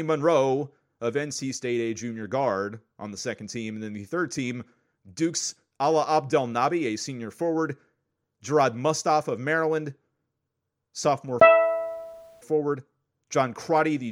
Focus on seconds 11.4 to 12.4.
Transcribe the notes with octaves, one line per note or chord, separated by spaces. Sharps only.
E5